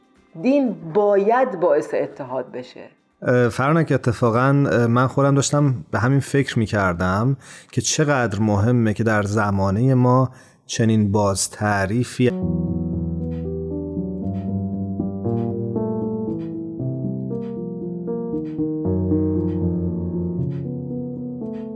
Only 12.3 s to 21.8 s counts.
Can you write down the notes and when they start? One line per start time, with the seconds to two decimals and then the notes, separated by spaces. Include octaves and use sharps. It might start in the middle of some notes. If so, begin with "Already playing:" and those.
Already playing: F#3
12.42 E2
12.68 E2
12.93 E2
13.19 B3
13.45 G4
13.70 D4
13.97 F#3
14.22 G2
14.48 G2
14.73 G2
15.00 G3
15.24 A#2
15.51 A#2
15.76 A3
16.02 A3
16.27 E3
16.54 E3
16.79 C3
17.04 G3
17.30 A#3
17.57 F3
17.81 F3
18.07 A#3
18.33 D#3
18.58 D#3
18.85 F#2
19.11 D#3
19.36 F3
19.61 F2
19.87 A#3
20.13 F3
20.38 C#3
20.64 B3
20.90 B3
21.16 B3
21.41 A3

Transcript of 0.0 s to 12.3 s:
دین باید باعث اتحاد بشه. فرنک اتفاقا من خودم داشتم به همین فکر می‌کردم که چقدر مهمه که در زمانه ما چنین باز تعریفی